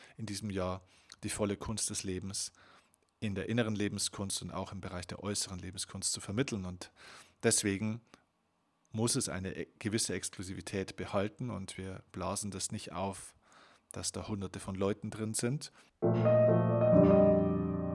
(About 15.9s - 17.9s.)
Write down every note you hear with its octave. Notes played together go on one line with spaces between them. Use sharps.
A#2 F3 A3
D#5
A#2 F3 A3
D5
D#5
F2 D3 G3 D5
D5
D#5